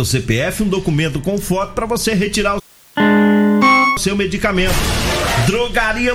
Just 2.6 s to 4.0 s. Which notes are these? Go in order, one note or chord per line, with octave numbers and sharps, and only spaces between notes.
G#3 D4
C4 C#6